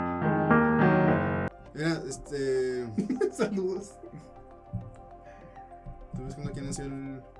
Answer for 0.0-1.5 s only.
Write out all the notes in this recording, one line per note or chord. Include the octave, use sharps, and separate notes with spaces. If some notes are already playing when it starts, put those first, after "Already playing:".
Already playing: F2
D#3 G#3
D#2 A#3
D#3 F#3
F#1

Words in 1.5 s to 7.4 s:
Mira, este. Saludos. ¿Tú ves cuando quién nació el,